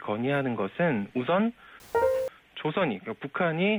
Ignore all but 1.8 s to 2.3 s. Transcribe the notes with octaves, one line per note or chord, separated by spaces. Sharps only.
A#4
C5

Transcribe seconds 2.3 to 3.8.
조선이 그러니까 북한이